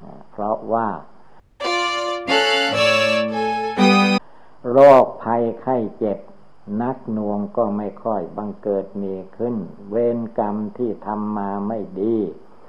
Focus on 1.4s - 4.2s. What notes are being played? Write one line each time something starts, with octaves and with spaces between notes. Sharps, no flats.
F4 D5
C#4 A4 F5 F#6
A2 C#5 D5 E6
A4 G#5
G3 B3 G5 D#6